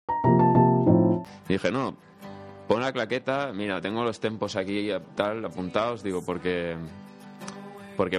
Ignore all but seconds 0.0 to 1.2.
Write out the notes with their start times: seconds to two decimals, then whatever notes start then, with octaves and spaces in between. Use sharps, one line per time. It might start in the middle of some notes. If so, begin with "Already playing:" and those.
0.09 A#5
0.24 C3 F3 A#3 A#5
0.39 A5
0.55 C3 F3 A#3 A5
0.86 A2 F3 C4 D#4